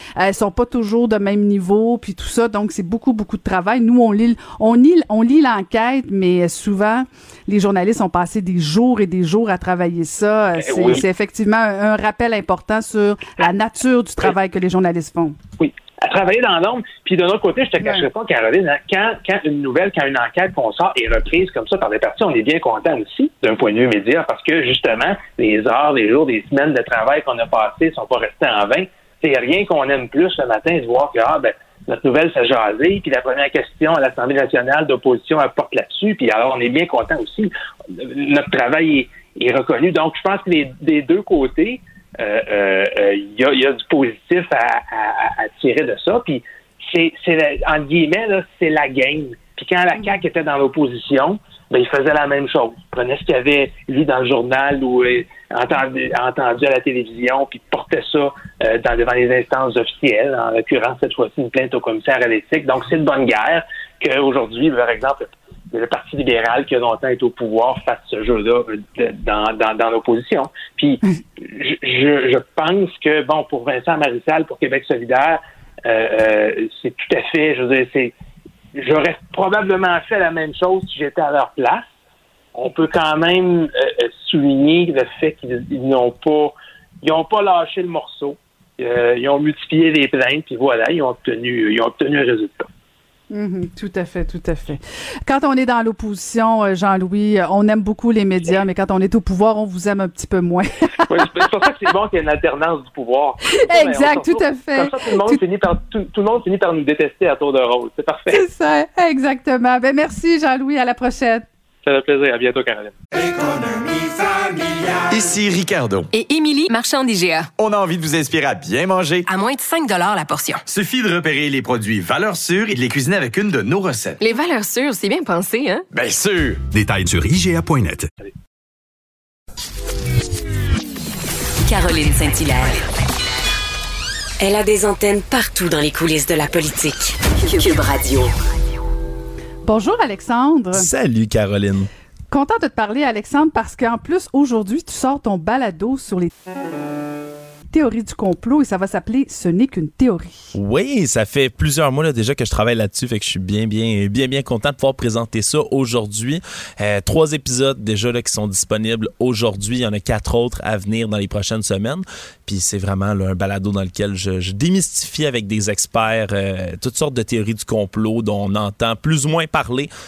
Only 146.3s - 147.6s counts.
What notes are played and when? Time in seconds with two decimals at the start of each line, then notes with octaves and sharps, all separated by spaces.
146.47 F#3
146.55 C#4
146.63 E3
146.72 D3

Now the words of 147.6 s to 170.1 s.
théories du complot et ça va s'appeler Ce n'est qu'une théorie. Oui, ça fait plusieurs mois là, déjà que je travaille là-dessus, fait que je suis bien, bien, bien, bien content de pouvoir présenter ça aujourd'hui. Euh, trois épisodes déjà là, qui sont disponibles aujourd'hui. Il y en a quatre autres à venir dans les prochaines semaines. Puis c'est vraiment un balado dans lequel je, démystifie avec des experts euh, toutes sortes de théories du complot dont on entend plus ou moins parler.